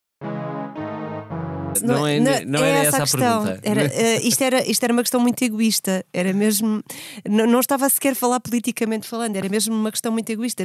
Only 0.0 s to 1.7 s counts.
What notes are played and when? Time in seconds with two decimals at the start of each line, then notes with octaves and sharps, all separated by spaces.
0.21 C#3 E3 G#3
0.75 G#2 D#3 A3 D#4
1.30 F#2 C#3 E3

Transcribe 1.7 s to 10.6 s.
isso, não, é, não, era essa a, questão. pergunta. Era, eh, isto, era, isto era uma questão muito egoísta. Era mesmo. Não, não estava sequer a falar politicamente falando, era mesmo uma questão muito egoísta.